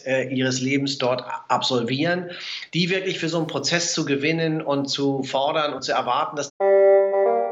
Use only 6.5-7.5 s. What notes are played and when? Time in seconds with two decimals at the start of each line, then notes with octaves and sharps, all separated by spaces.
6.60 G3
7.12 G3
7.25 A#3